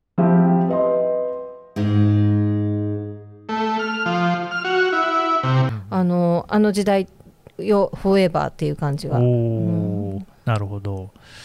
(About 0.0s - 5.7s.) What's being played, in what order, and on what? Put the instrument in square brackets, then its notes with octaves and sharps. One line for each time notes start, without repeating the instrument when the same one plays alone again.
[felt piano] F3 C4 E4 G4
B4 D#5 C6
[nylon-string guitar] G#2 G#3
[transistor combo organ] A3
F6
F3
F6
F#4
E4
C3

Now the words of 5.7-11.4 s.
うん、あのあの時代よフォーエバーっていう感じが。なるほど。